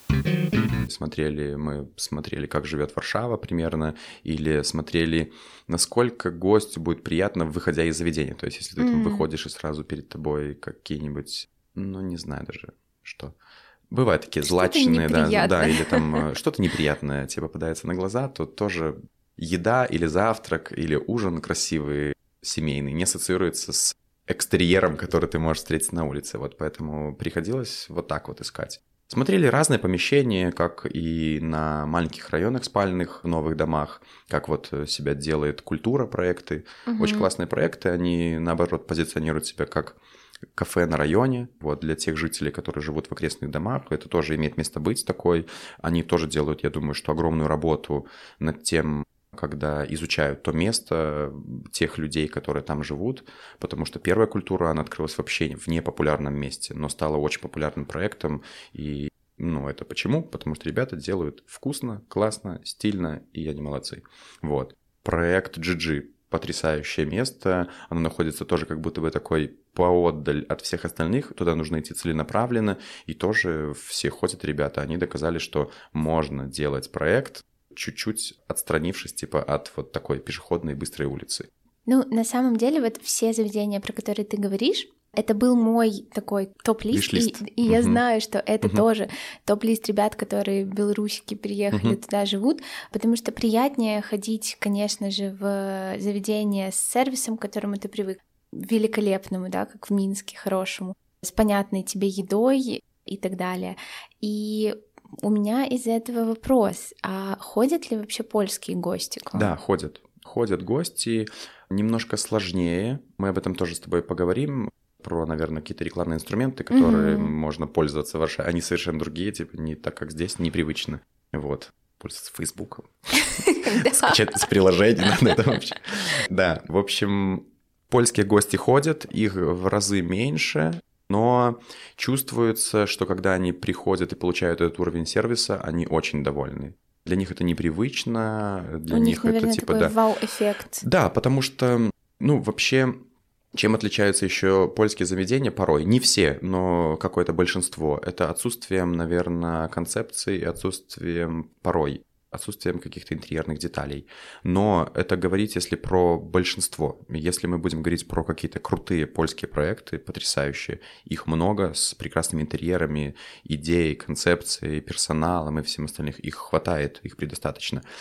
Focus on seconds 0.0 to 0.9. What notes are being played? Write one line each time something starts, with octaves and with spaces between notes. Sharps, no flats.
C#2 C3
D#3 F3 F#3
A2 C3 G#3
B1 A2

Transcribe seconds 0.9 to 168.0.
смотрели, мы смотрели, как живет Варшава примерно, или смотрели, насколько гостю будет приятно, выходя из заведения. То есть, если ты mm-hmm. там выходишь и сразу перед тобой какие-нибудь, ну, не знаю даже, что... Бывают такие злачные, да, да, или там э, что-то неприятное тебе попадается на глаза, то тоже еда или завтрак или ужин красивый семейный не ассоциируется с экстерьером, который ты можешь встретить на улице. Вот поэтому приходилось вот так вот искать. Смотрели разные помещения, как и на маленьких районах спальных, в новых домах, как вот себя делает культура проекты. Угу. Очень классные проекты, они наоборот позиционируют себя как кафе на районе, вот для тех жителей, которые живут в окрестных домах, это тоже имеет место быть такой. Они тоже делают, я думаю, что огромную работу над тем, когда изучают то место тех людей, которые там живут, потому что первая культура, она открылась вообще в непопулярном месте, но стала очень популярным проектом, и ну, это почему? Потому что ребята делают вкусно, классно, стильно, и они молодцы. Вот. Проект GG потрясающее место. Оно находится тоже как будто бы такой поотдаль от всех остальных. Туда нужно идти целенаправленно. И тоже все ходят ребята. Они доказали, что можно делать проект чуть-чуть отстранившись типа от вот такой пешеходной быстрой улицы. Ну, на самом деле, вот все заведения, про которые ты говоришь, это был мой такой топ-лист, и, и угу. я знаю, что это угу. тоже топ-лист ребят, которые белорусики приехали угу. туда живут, потому что приятнее ходить, конечно же, в заведение с сервисом, к которому ты привык, великолепному, да, как в Минске, хорошему, с понятной тебе едой и так далее. И у меня из-за этого вопрос, а ходят ли вообще польские гости к вам? Да, ходят. Ходят гости, немножко сложнее. Мы об этом тоже с тобой поговорим про, наверное, какие-то рекламные инструменты, которые mm-hmm. можно пользоваться в Варшаве. Они совершенно другие, типа не так, как здесь, непривычно. Вот. Пользоваться Фейсбуком. Скачать с приложений надо это вообще. Да, в общем, польские гости ходят, их в разы меньше, но чувствуется, что когда они приходят и получают этот уровень сервиса, они очень довольны. Для них это непривычно, для У них, них наверное, это типа такой да. вау-эффект. Да, потому что, ну, вообще чем отличаются еще польские заведения порой? Не все, но какое-то большинство. Это отсутствием, наверное, концепции и отсутствием порой отсутствием каких-то интерьерных деталей. Но это говорить, если про большинство. Если мы будем говорить про какие-то крутые польские проекты, потрясающие, их много, с прекрасными интерьерами, идеей, концепцией, персоналом и всем остальным, их хватает, их предостаточно.